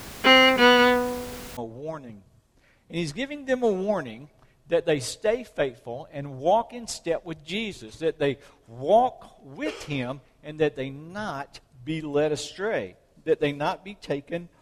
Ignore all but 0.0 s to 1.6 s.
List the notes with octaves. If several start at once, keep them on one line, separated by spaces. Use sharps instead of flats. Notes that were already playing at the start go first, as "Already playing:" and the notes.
C4
B3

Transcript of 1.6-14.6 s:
a warning. And he's giving them a warning that they stay faithful and walk in step with Jesus, that they walk with Him, and that they not be led astray, that they not be taken